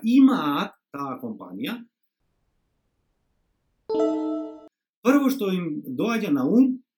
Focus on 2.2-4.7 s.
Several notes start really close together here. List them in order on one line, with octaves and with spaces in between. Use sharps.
A4 D#4 E5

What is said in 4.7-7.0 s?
прво што им доаѓа на ум,